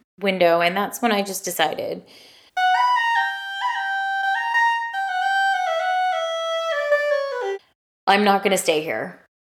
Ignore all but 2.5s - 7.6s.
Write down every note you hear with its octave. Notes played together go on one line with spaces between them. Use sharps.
F#5
B5
A#5
G5
B5
A#5
G5
G5
A#5
A#5
G5
F#5
G5
F#5
E5
F#5
E5
D5
D5
C#5
B4
G4